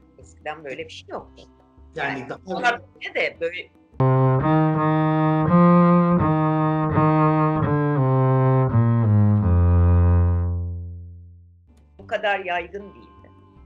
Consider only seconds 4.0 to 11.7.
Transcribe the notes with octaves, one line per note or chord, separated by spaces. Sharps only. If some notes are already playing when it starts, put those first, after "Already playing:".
Already playing: C3
D#3
D#3
F3
D#3
D#3
D3
C3
A#2
G#2
F2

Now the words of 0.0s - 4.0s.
Eskiden böyle bir şey yoktu. Yani, yani daha de böyle